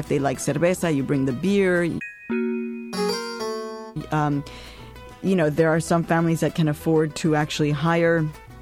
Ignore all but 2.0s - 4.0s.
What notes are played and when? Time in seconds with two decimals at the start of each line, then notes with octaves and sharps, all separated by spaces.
2.01 G#6 A#6 D#7
2.30 A#3 F#4 D#7
2.93 F#3 G#4
3.09 A#4 C5
3.40 A3